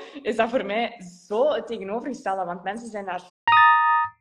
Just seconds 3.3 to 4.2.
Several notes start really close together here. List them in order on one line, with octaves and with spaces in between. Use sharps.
A#5 D#6 A6